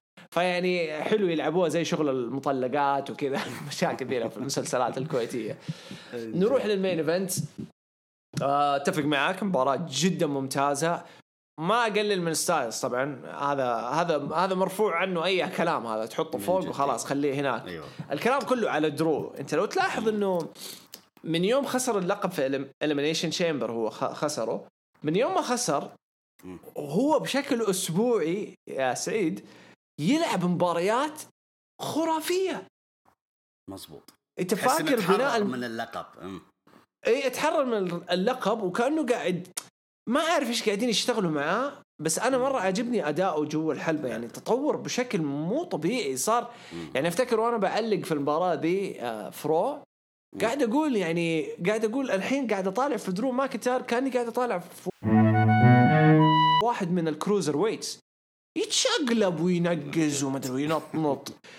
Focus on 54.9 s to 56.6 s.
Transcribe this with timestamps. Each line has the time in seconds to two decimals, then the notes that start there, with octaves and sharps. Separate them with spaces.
55.04 A2
55.14 F#5
55.24 E5
55.33 F#5
55.47 F#5
55.61 B2
55.90 D#3
56.19 B5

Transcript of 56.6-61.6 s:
واحد من ال cruiserweights يتشقلب وينقز ومدري وينطنط من جد.